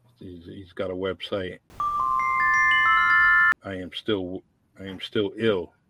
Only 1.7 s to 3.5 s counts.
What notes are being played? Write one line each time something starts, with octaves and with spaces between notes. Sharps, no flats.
D6
C6
C7
A6
C7
F#7
E6
F6
A6
F6